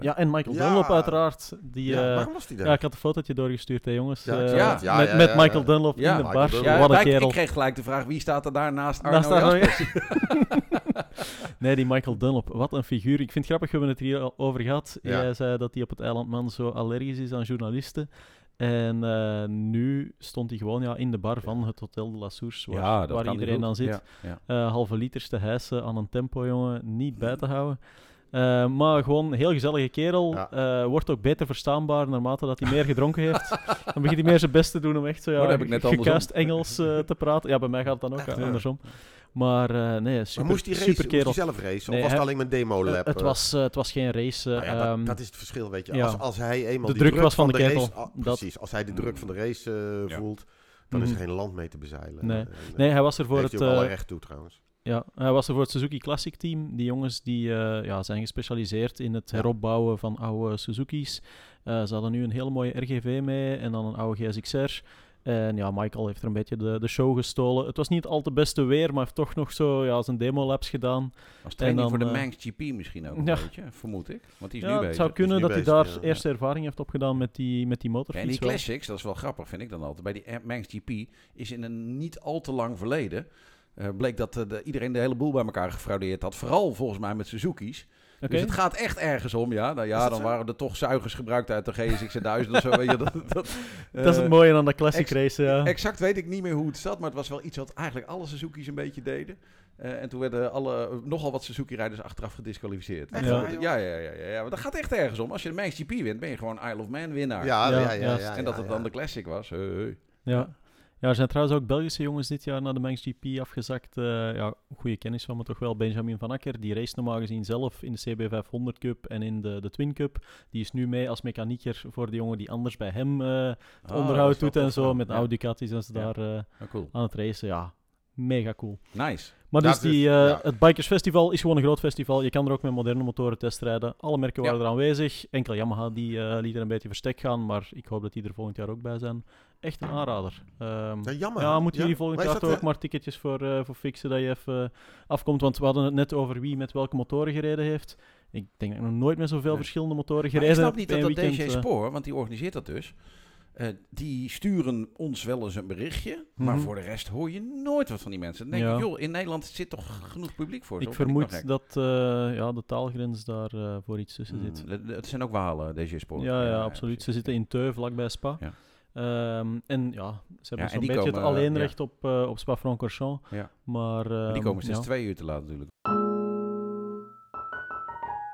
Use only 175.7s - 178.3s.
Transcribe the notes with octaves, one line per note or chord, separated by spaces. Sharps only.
A#2 G#3 E6
E6
F#6
E6
A#5
A#5
G#5